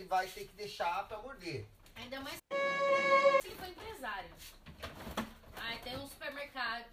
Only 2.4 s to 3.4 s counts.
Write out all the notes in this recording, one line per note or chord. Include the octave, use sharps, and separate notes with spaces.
C#5
C#5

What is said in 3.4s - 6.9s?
se ele for empresário. Ah, tem um supermercado,